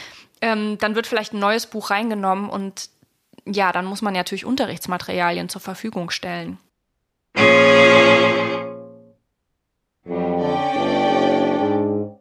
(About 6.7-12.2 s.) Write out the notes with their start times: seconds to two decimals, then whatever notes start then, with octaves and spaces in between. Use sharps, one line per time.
7.34 A#2 F3 C#4 G#4
10.07 F2 F#3 G3
10.41 D3 C#4 D5 G5
10.75 G1 D4
11.08 F#1
11.60 G#2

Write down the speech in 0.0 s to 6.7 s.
ähm, dann wird vielleicht ein neues Buch reingenommen und ja, dann muss man natürlich Unterrichtsmaterialien zur Verfügung stellen.